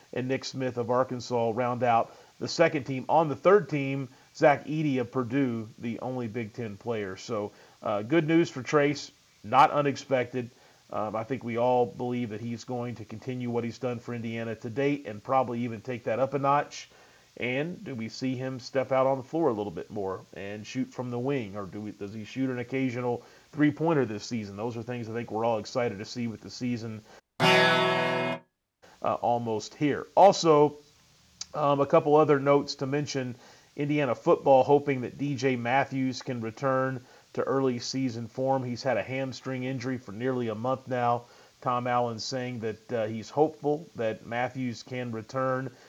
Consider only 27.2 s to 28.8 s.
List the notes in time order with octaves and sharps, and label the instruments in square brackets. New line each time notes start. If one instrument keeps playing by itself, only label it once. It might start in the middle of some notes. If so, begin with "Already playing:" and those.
[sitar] B2 E3 F#3